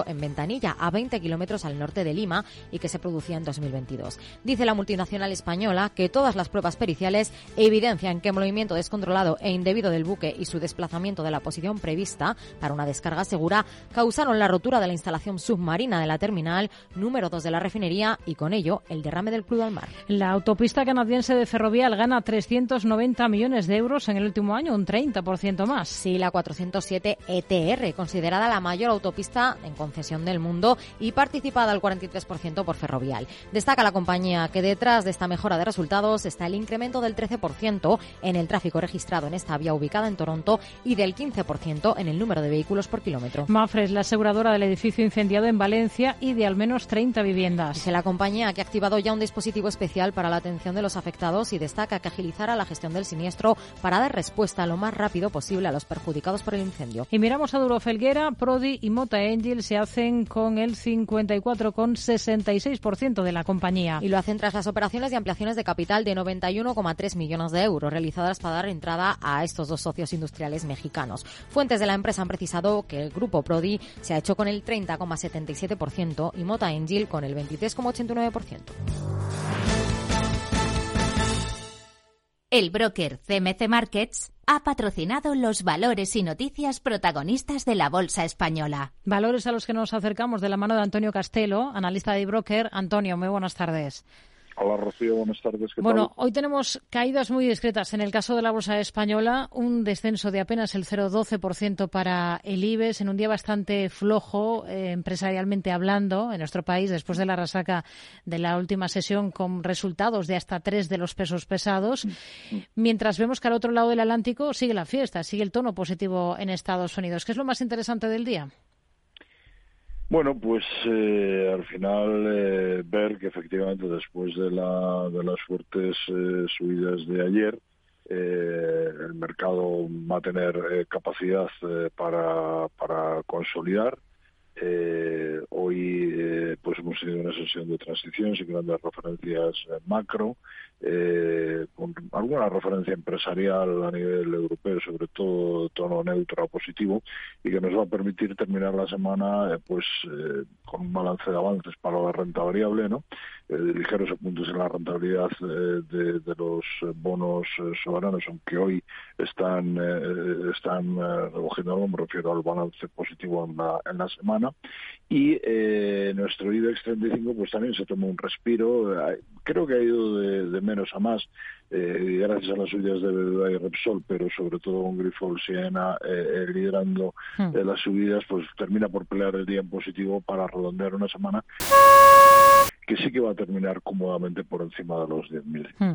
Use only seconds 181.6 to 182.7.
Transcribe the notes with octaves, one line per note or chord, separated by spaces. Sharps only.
C#5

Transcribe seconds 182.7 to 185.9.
que sí que va a terminar cómodamente por encima de los 10.000 hmm.